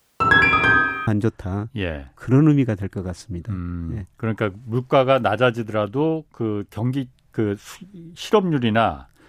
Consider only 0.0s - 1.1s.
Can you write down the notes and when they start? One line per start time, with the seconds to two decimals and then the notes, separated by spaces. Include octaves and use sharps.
0.20 E6
0.31 G#6
0.42 D7
0.53 D#6
0.64 G6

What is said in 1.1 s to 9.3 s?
안 좋다. 예. 그런 의미가 될것 같습니다. 음, 예. 그러니까 물가가 낮아지더라도 그 경기 그 실업률이나